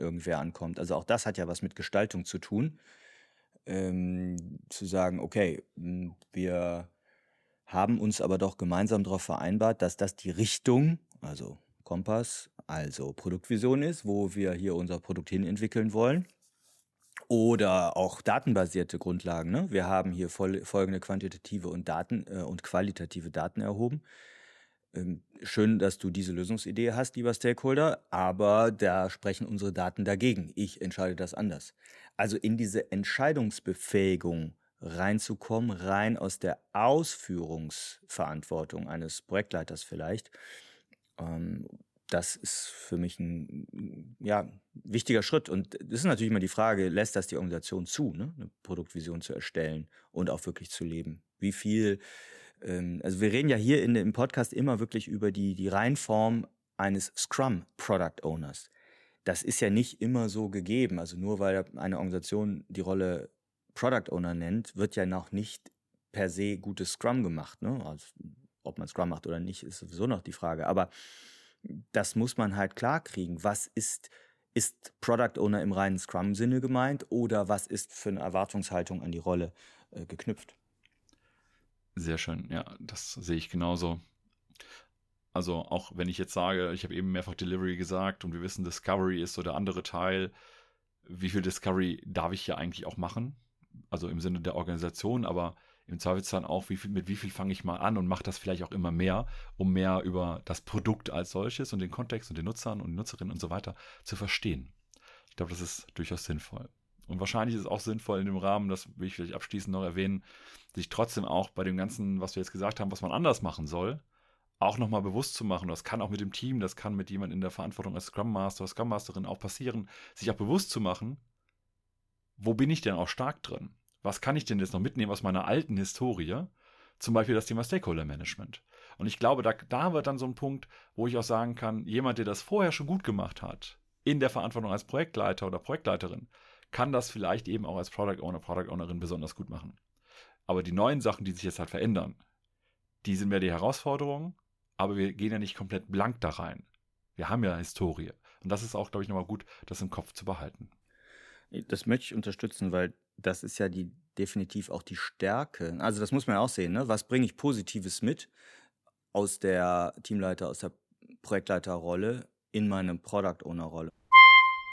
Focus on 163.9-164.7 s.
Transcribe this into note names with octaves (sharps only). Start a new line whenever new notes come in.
C6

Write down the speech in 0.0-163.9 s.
irgendwer ankommt. Also auch das hat ja was mit Gestaltung zu tun. Ähm, zu sagen, okay, wir haben uns aber doch gemeinsam darauf vereinbart, dass das die Richtung, also Kompass, also Produktvision ist, wo wir hier unser Produkt hin entwickeln wollen. Oder auch datenbasierte Grundlagen. Ne? Wir haben hier voll, folgende quantitative und Daten äh, und qualitative Daten erhoben. Ähm, schön, dass du diese Lösungsidee hast, lieber Stakeholder, aber da sprechen unsere Daten dagegen. Ich entscheide das anders. Also in diese Entscheidungsbefähigung reinzukommen, rein aus der Ausführungsverantwortung eines Projektleiters vielleicht, ähm, das ist für mich ein ja, wichtiger Schritt. Und das ist natürlich immer die Frage, lässt das die Organisation zu, ne? eine Produktvision zu erstellen und auch wirklich zu leben? Wie viel, ähm, also wir reden ja hier in, im Podcast immer wirklich über die, die Reinform eines Scrum Product Owners. Das ist ja nicht immer so gegeben. Also nur weil eine Organisation die Rolle Product Owner nennt, wird ja noch nicht per se gutes Scrum gemacht. Ne? Also, ob man Scrum macht oder nicht, ist sowieso noch die Frage. Aber das muss man halt klar kriegen. Was ist, ist Product Owner im reinen Scrum-Sinne gemeint oder was ist für eine Erwartungshaltung an die Rolle äh, geknüpft? Sehr schön, ja, das sehe ich genauso. Also auch wenn ich jetzt sage, ich habe eben mehrfach Delivery gesagt und wir wissen, Discovery ist so der andere Teil, wie viel Discovery darf ich hier eigentlich auch machen? Also im Sinne der Organisation, aber im Zweifelsfall auch, wie viel, mit wie viel fange ich mal an und mache das vielleicht auch immer mehr, um mehr über das Produkt als solches und den Kontext und den Nutzern und Nutzerinnen und so weiter zu verstehen. Ich glaube, das ist durchaus sinnvoll. Und wahrscheinlich ist es auch sinnvoll in dem Rahmen, das will ich vielleicht abschließend noch erwähnen, sich trotzdem auch bei dem Ganzen, was wir jetzt gesagt haben, was man anders machen soll, auch nochmal bewusst zu machen. Das kann auch mit dem Team, das kann mit jemand in der Verantwortung als Scrum Master Scrum Masterin auch passieren, sich auch bewusst zu machen, wo bin ich denn auch stark drin? Was kann ich denn jetzt noch mitnehmen aus meiner alten Historie? Zum Beispiel das Thema Stakeholder Management. Und ich glaube, da, da wird dann so ein Punkt, wo ich auch sagen kann, jemand, der das vorher schon gut gemacht hat, in der Verantwortung als Projektleiter oder Projektleiterin, kann das vielleicht eben auch als Product Owner, Product Ownerin besonders gut machen. Aber die neuen Sachen, die sich jetzt halt verändern, die sind mehr die Herausforderungen, aber wir gehen ja nicht komplett blank da rein. Wir haben ja Historie. Und das ist auch, glaube ich, nochmal gut, das im Kopf zu behalten. Das möchte ich unterstützen, weil das ist ja die definitiv auch die Stärke. Also das muss man ja auch sehen, ne? Was bringe ich Positives mit aus der Teamleiter, aus der Projektleiterrolle in meine Product Owner Rolle?